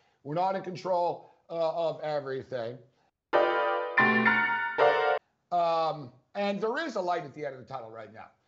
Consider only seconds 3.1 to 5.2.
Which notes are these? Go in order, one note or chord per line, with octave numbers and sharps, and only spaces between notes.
F4 A4 B4 D5 D#5 G5
B2 A3 G4 C6 A6 D7
A#5 F6 F#6 A6 C#7
A4 A#4 C5 D5 F5 F#5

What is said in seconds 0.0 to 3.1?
We're not in control uh, of everything,